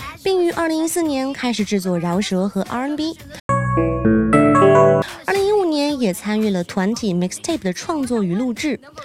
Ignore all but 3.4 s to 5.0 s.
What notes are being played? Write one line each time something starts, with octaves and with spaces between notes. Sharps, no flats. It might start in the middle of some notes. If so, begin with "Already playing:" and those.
B1 C#5
E3
A2
D3 E5
C#5
G3
B4